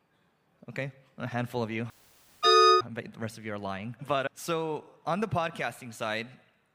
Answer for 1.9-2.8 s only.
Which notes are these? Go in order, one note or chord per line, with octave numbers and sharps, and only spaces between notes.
F#4 A4 F5 D#6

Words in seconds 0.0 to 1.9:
Okay, a handful of you.